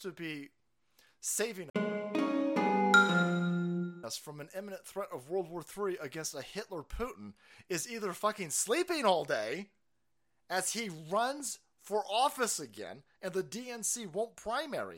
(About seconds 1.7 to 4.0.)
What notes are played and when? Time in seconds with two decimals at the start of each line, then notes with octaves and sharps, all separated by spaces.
1.76 G#3
2.15 C#4 D#4
2.56 G3 B3 G#4
2.94 F6
3.09 F3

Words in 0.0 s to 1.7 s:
to be saving